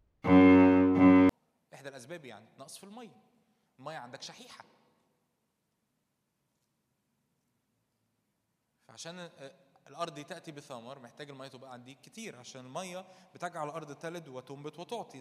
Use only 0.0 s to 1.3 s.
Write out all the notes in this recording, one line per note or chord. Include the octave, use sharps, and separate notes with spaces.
F#2
F#2